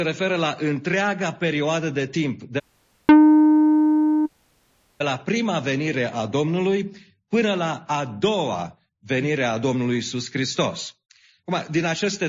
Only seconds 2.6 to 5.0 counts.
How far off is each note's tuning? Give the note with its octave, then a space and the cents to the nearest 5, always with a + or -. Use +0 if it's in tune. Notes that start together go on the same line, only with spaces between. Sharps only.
D#4 -30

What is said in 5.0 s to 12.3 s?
la prima venire a Domnului până la a doua venire a Domnului Isus Hristos. Acum, din aceste